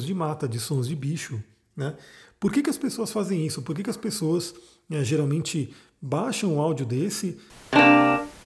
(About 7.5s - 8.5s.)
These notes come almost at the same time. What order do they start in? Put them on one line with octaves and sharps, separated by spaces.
C3 D4 A#3